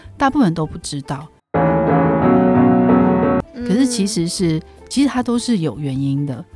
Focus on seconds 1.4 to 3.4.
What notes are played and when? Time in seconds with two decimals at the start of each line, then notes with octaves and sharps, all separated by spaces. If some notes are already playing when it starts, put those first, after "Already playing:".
1.54 D#2 C#3 E3 A3 C#4
1.87 D#2 C#3 E3 A3 C#4
2.22 C#2 B2 F#3
2.55 C#2 B2 F#3
2.88 E2 C#3 F#3 A3
3.22 C#3 F#3 A3